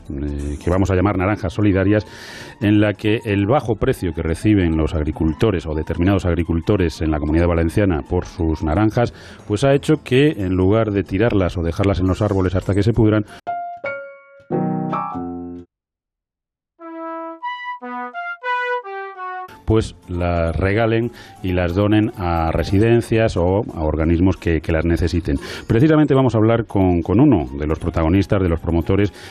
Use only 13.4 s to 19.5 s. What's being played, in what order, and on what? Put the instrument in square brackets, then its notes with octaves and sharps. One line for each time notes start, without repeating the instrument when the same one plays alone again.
[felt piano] F5
C#5 F6 C#7
B2 D#3 F#3
G5 G#5 A#5 C#6 D6 E6
F2 F#5
[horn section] E4
B5
B3
F5
B4
G4
F#4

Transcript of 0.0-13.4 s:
eh, que vamos a llamar Naranjas Solidarias en la que el bajo precio que reciben los agricultores o determinados agricultores en la comunidad valenciana por sus naranjas, pues ha hecho que en lugar de tirarlas o dejarlas en los árboles hasta que se pudran,